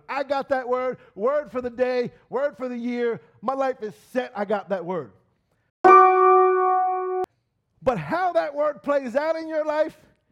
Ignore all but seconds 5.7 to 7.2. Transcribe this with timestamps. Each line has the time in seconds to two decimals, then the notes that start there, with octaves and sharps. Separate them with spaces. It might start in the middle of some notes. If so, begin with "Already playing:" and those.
5.84 F#4 D6